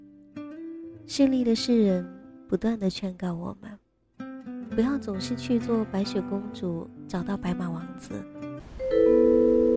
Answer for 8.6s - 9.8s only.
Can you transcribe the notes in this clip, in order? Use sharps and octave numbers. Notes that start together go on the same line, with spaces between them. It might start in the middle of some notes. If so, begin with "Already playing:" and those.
C5
E4 A4 B4
B3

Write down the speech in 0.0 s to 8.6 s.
势利的世人不断的劝告我们，不要总是去做白雪公主找到白马王子，